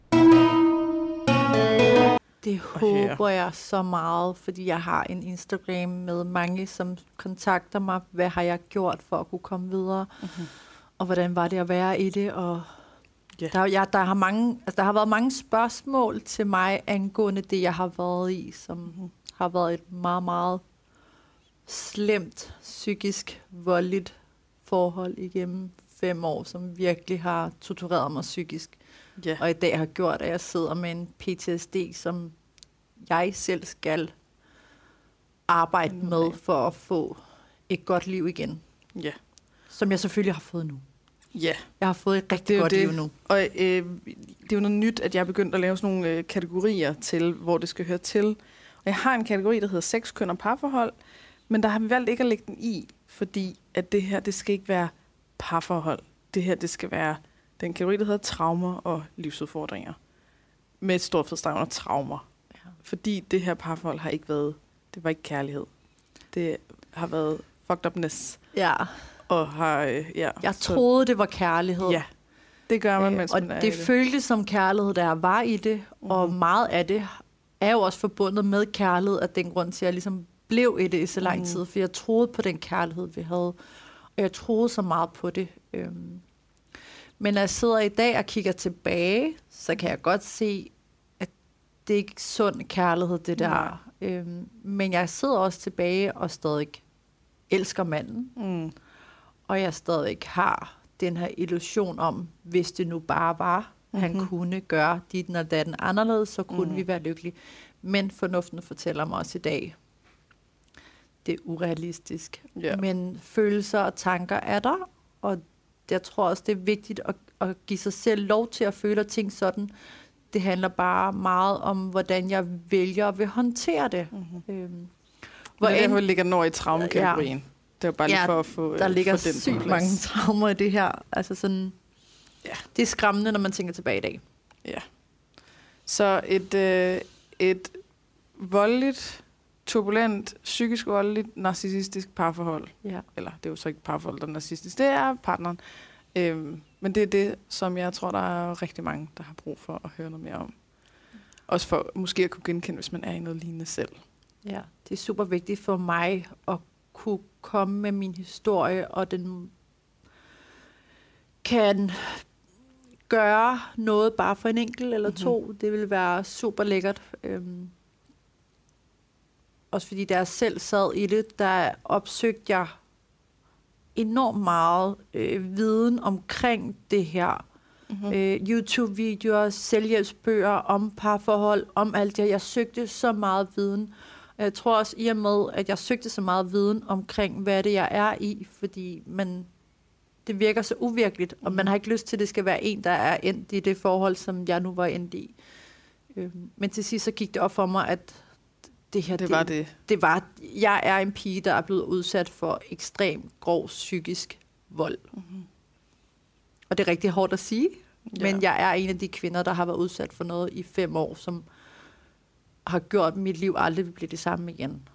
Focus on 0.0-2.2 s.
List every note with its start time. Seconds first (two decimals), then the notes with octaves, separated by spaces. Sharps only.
0.12 E4
0.31 D#4
1.27 C#4
1.53 A3
1.79 B3
1.96 D#4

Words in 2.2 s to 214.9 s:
Det håber jeg så meget, fordi jeg har en Instagram med mange, som kontakter mig. Hvad har jeg gjort for at kunne komme videre? Mm-hmm. Og hvordan var det at være i det? Og yeah. der, ja, der, har mange, altså, der har været mange spørgsmål til mig angående det, jeg har været i, som mm-hmm. Har været et meget, meget slemt, psykisk voldeligt forhold igennem fem år, som virkelig har tortureret mig psykisk. Yeah. Og i dag har gjort, at jeg sidder med en PTSD, som jeg selv skal arbejde okay. med for at få et godt liv igen. Ja. Som jeg selvfølgelig har fået nu. Ja. Jeg har fået et rigtig godt det. liv nu. Og øh, det er jo noget nyt, at jeg er begyndt at lave sådan nogle øh, kategorier til, hvor det skal høre til. Jeg har en kategori, der hedder sex, køn og parforhold, men der har vi valgt ikke at lægge den i, fordi at det her, det skal ikke være parforhold. Det her, det skal være den kategori, der hedder traumer og livsudfordringer. Med et stort fedstreg under traumer. Ja. Fordi det her parforhold har ikke været, det var ikke kærlighed. Det har været fucked upness. Ja. Og har, øh, ja. Jeg troede, det var kærlighed. Ja, det gør man, mens og man er det. føltes som kærlighed, der var i det. Mm-hmm. Og meget af det er jo også forbundet med kærlighed, at den grund til, at jeg ligesom blev i det i så lang mm. tid, for jeg troede på den kærlighed, vi havde. Og jeg troede så meget på det. Øhm. Men når jeg sidder i dag og kigger tilbage, så kan jeg godt se, at det er ikke sund kærlighed, det der. Ja. Øhm, men jeg sidder også tilbage og stadig elsker manden. Mm. Og jeg stadig har den her illusion om, hvis det nu bare var, mm-hmm. han kunne gøre dit og datten anderledes, så kunne mm. vi være lykkelige. Men fornuften fortæller mig også i dag, det er urealistisk. Yeah. Men følelser og tanker er der, og jeg tror også, det er vigtigt at, at give sig selv lov til at føle ting sådan. Det handler bare meget om, hvordan jeg vælger at vil håndtere det. Mm-hmm. Øhm, hvor det er ligger når i traumekategorien. Ja. Det var bare lige ja, for at få der ligger den sygt mange traumer i det her. Altså sådan, ja. Det er skræmmende, når man tænker tilbage i dag. Ja. Så et, øh, et voldeligt turbulent, psykisk voldeligt, narcissistisk parforhold. Ja. Eller det er jo så ikke parforhold, der er narcissistisk. Det er partneren. Øhm, men det er det, som jeg tror, der er rigtig mange, der har brug for at høre noget mere om. Også for måske at kunne genkende, hvis man er i noget lignende selv. Ja, det er super vigtigt for mig at kunne komme med min historie, og den kan gøre noget bare for en enkelt eller to. Mm-hmm. Det vil være super lækkert. Øhm, også fordi da jeg selv sad i det, der opsøgte jeg enormt meget øh, viden omkring det her. Mm-hmm. Øh, YouTube-videoer, selvhjælpsbøger om parforhold, om alt det Jeg søgte så meget viden. Jeg tror også i og med, at jeg søgte så meget viden omkring, hvad det jeg er i, fordi man, det virker så uvirkeligt, mm. og man har ikke lyst til, at det skal være en, der er endt i det forhold, som jeg nu var endt i. Øh, men til sidst så gik det op for mig, at det her, det, det var det. Det var, jeg er en pige, der er blevet udsat for ekstrem grov psykisk vold. Mm-hmm. Og det er rigtig hårdt at sige, ja. men jeg er en af de kvinder, der har været udsat for noget i fem år, som har gjort, at mit liv aldrig vil blive det samme igen.